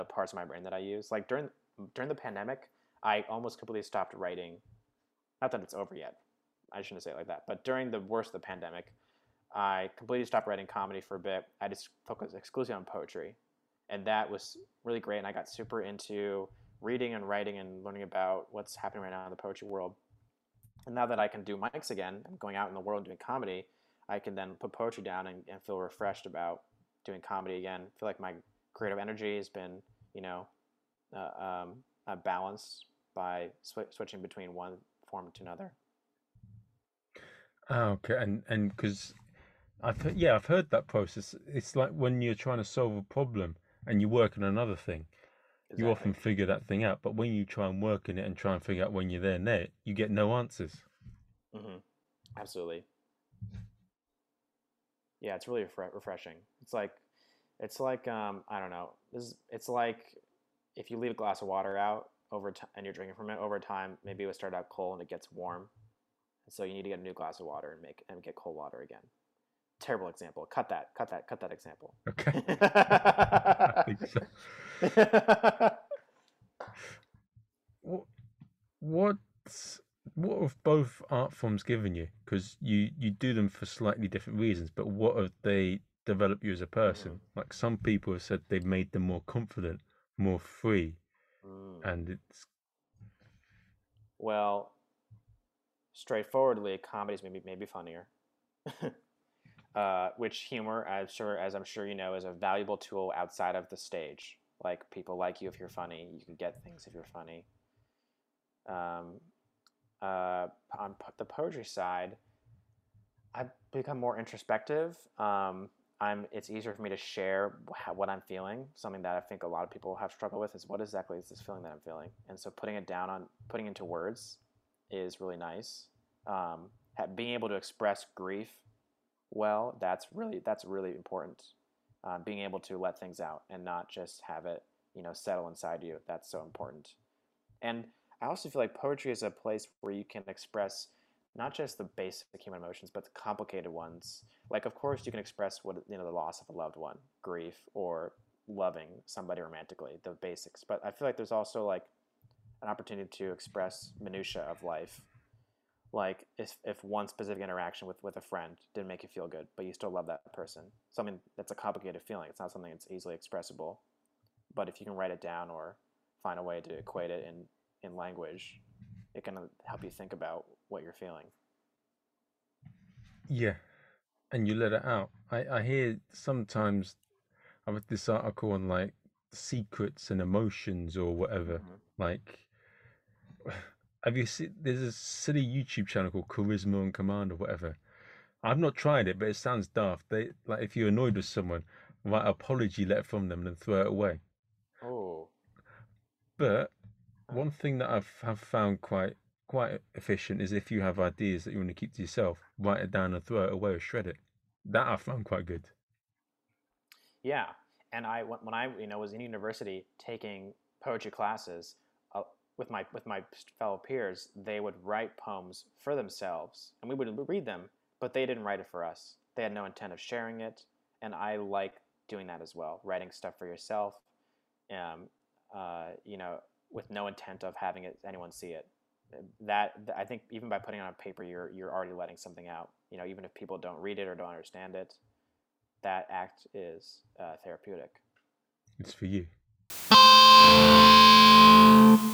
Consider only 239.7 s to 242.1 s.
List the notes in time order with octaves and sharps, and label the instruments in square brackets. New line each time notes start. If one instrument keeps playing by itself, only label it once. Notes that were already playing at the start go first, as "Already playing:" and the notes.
[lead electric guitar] A3 C5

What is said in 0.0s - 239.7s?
parts of my brain that I use. Like during during the pandemic, I almost completely stopped writing. Not that it's over yet. I shouldn't say it like that. But during the worst of the pandemic, I completely stopped writing comedy for a bit. I just focused exclusively on poetry, and that was really great. And I got super into reading and writing and learning about what's happening right now in the poetry world. And now that I can do mics again, I'm going out in the world doing comedy, I can then put poetry down and, and feel refreshed about doing comedy again. I feel like my creative energy has been, you know, uh, um, balanced by sw- switching between one form to another. Oh, okay, and and because I've yeah I've heard that process. It's like when you're trying to solve a problem and you work on another thing. Exactly. You often figure that thing out, but when you try and work in it and try and figure out when you're there and net, you get no answers. Mm-hmm. Absolutely. Yeah, it's really refre- refreshing. It's like, it's like um, I don't know. This is, it's like if you leave a glass of water out over time and you're drinking from it over time, maybe it would start out cold and it gets warm, and so you need to get a new glass of water and make and get cold water again terrible example. Cut that. Cut that. Cut that example. Okay. So. what what have both art forms given you? Because you you do them for slightly different reasons, but what have they developed you as a person. Like some people have said they've made them more confident, more free, Mm. and it's Well, straightforwardly, comedies maybe maybe funnier. uh, which humor, I'm sure, as I'm sure you know, is a valuable tool outside of the stage. Like people like you if you're funny. You can get things if you're funny. Um, uh, on po- the poetry side, I've become more introspective. Um, I'm. It's easier for me to share wh- what I'm feeling. Something that I think a lot of people have struggled with is what exactly is this feeling that I'm feeling, and so putting it down on putting into words is really nice. Um, being able to express grief well, that's really that's really important. Um, being able to let things out and not just have it, you know, settle inside you. That's so important. And I also feel like poetry is a place where you can express not just the basic human emotions, but the complicated ones. Like, of course, you can express what you know, the loss of a loved one, grief, or loving somebody romantically, the basics. But I feel like there's also like an opportunity to express minutia of life. Like if, if one specific interaction with, with a friend didn't make you feel good, but you still love that person, something that's a complicated feeling. It's not something that's easily expressible. But if you can write it down or find a way to equate it in, in language, it can help you think about what you're feeling. yeah, and you let it out. I I hear sometimes I read this article on like secrets and emotions or whatever. Mhm. Like, have you seen? There's a silly YouTube channel called Charisma on Command or whatever. I've not tried it, but it sounds daft. They like if you're annoyed with someone, write an apology letter from them and then throw it away. Oh, But one thing that I've have found quite quite efficient is if you have ideas that you want to keep to yourself, write it down and throw it away or shred it. That I found quite good. Yeah, and I when I you know was in university taking poetry classes with my with my fellow peers, they would write poems for themselves, and we would read them, but they didn't write it for us. They had no intent of sharing it, and I like doing that as well, writing stuff for yourself, um, uh, you know, with no intent of having it anyone see it. That I think even by putting it on paper, you're you're already letting something out. You know, even if people don't read it or don't understand it, that act is uh, therapeutic. It's for you.